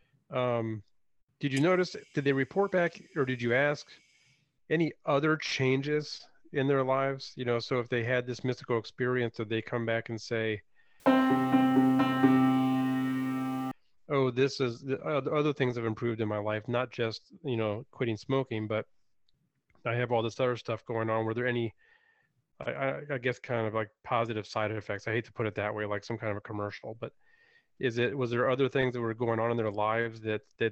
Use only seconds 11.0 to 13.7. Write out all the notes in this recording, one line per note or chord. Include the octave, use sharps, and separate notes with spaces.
C4 C5
C3
C4
C3
C4
C3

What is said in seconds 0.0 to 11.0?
um, did you notice? Did they report back, or did you ask any other changes in their lives? You know, so if they had this mystical experience, did they come back and say,